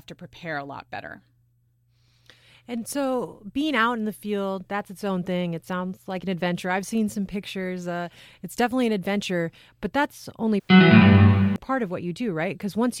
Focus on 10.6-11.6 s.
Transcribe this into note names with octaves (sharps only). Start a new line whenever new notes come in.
F#3
E3
A2
G2